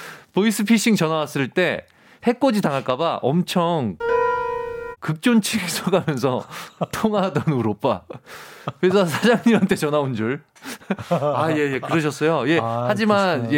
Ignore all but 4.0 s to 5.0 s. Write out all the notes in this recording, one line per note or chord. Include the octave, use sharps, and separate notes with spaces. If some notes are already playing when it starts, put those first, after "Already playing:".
Already playing: A#4
B4